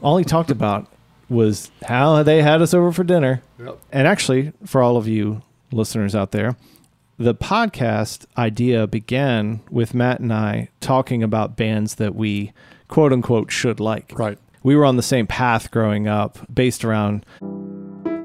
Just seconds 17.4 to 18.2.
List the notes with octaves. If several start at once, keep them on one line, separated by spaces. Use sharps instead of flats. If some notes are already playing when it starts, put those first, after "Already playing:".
Already playing: G2 E3 G3
E4